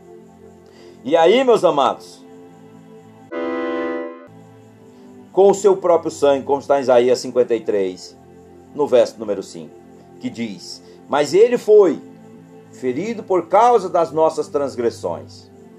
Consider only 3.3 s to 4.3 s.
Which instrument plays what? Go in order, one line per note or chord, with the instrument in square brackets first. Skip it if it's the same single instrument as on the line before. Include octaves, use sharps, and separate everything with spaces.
[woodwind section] C4 E4 F4 G#4 B4 D5